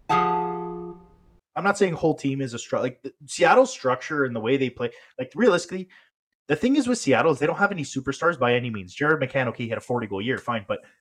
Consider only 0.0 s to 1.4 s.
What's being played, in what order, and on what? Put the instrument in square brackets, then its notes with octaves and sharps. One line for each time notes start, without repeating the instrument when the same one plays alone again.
[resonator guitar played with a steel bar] F3 D4 G4 G#4 F#5 A5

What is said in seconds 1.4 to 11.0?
I'm not saying whole team is a stru- like the, Seattle's structure and the way they play. Like realistically, the thing is with Seattle is they don't have any superstars by any means. Jared McCann, okay, he had a 40 goal year, fine, but